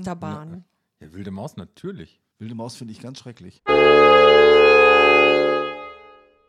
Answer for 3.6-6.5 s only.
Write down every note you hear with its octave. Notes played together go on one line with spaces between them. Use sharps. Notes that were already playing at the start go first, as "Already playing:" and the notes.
D2 G#4